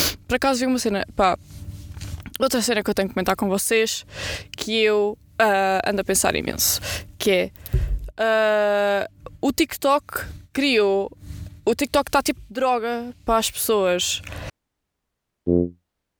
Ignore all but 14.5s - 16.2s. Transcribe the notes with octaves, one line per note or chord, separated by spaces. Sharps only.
F2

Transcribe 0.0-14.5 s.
Por acaso vi uma cena. Pá, outra cena que eu tenho que comentar com vocês que eu ah, ando a pensar imenso. Que é. ah, o TikTok criou. O TikTok está tipo droga para as pessoas.